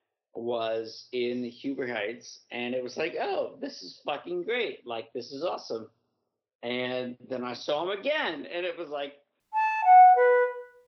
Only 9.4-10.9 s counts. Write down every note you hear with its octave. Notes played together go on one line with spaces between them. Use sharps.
A5
F#5
B4